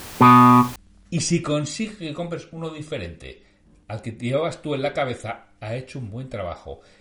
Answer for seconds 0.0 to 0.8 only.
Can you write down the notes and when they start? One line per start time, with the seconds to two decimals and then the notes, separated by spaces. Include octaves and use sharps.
0.21 B2